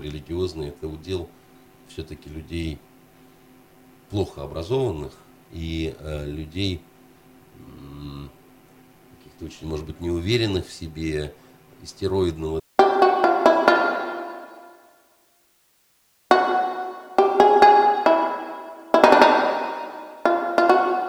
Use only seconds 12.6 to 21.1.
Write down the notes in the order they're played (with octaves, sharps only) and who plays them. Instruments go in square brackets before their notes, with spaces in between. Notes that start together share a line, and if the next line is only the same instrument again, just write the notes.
[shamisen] G4
F#4
F4
E4
F4
F#4
G4
G#4
G#4
E4
E4
D#4
D4
D#4
F4
F4
F#4